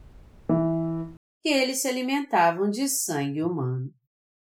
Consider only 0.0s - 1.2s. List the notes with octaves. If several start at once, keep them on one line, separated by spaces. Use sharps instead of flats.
E3